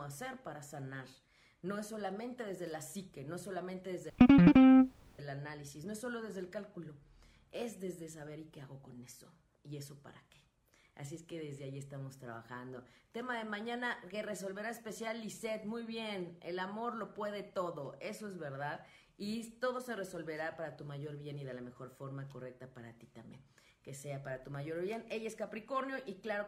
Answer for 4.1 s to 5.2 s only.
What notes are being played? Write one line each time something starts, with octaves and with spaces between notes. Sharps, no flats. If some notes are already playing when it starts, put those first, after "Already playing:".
B3
C#4
F3
D4
C4